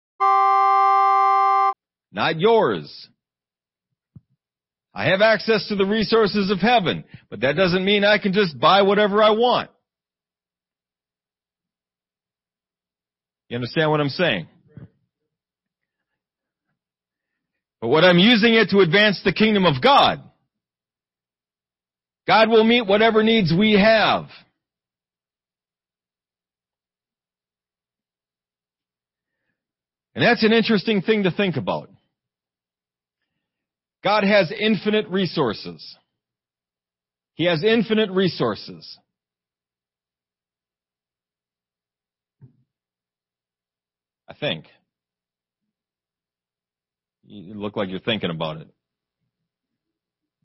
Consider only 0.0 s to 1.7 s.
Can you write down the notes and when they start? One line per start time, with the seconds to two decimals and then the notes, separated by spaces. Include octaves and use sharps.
0.21 G4 C6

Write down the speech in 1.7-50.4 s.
not yours, I have access to the resources of heaven, but that doesn't mean I can just buy whatever I want. You understand what I'm saying? But what I'm using it to advance the kingdom of God. God will meet whatever needs we have. And that's an interesting thing to think about. God has infinite resources. He has infinite resources. I think. You look like you're thinking about it.